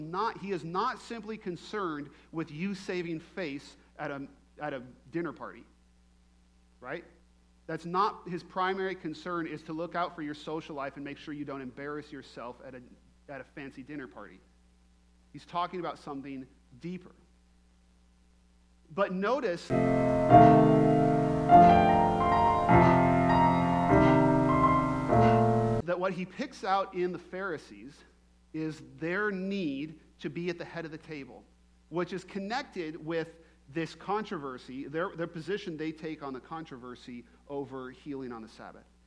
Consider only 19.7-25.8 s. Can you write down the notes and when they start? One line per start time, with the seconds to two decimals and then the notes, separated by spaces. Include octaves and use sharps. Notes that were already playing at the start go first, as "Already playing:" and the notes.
Already playing: C3 F3 A3 D#5
20.29 C3 D#3 A3 F5
21.49 G2 F3 A3 F5
21.69 G5
21.89 A#5
22.20 C6
22.32 A#5
22.44 C6
22.69 F2 C3 F3
23.29 A#5
23.89 C3 D#3 G3
24.49 C6
24.63 C6
25.09 A#2 A3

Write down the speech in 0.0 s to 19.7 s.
not, he is not simply concerned with you saving face at a, at a dinner party, right? That's not his primary concern is to look out for your social life and make sure you don't embarrass yourself at a, at a fancy dinner party. He's talking about something deeper. But notice